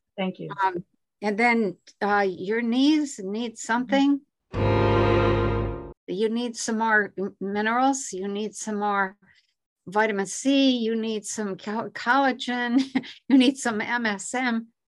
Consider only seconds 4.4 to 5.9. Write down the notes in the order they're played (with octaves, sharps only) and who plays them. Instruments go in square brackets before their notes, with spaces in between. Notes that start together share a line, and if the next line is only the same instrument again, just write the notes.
[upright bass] G#1 [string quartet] D2 C#3 A#4 [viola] F3 G3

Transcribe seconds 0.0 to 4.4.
Thank you. Um, and then uh, your knees need something.